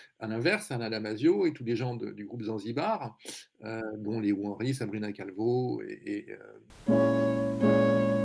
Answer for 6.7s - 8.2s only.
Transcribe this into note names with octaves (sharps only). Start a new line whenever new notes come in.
A#2 G#3 C#4 E4 C#5
A#2 G#3 C#4 E4 C#5